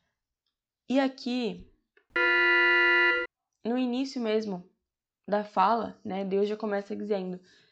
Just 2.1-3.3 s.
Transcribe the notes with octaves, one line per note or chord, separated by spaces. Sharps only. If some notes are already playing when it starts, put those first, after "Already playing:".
F4 B4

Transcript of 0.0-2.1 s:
E aqui,